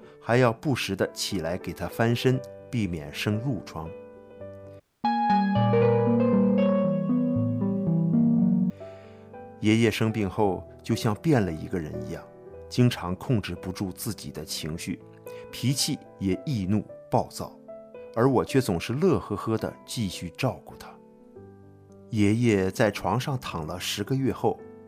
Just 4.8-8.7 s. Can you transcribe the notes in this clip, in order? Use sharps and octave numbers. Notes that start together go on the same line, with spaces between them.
A#3 G#5
G3 G#5
A#2 D5
A#4
A#2 B4
A#3
C5
G3
G3 C#5
E3
B3
A2
G3
E3
A#3
F#3